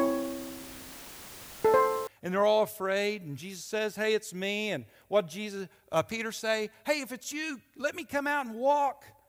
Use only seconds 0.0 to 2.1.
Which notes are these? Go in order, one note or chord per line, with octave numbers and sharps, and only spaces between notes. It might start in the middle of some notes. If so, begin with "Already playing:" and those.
Already playing: C4 E4 C#5
A4
C5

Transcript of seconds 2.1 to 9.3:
and they're all afraid, and Jesus says, Hey, it's me. And what Jesus, uh, Peter say? Hey, if it's you, let me come out and walk.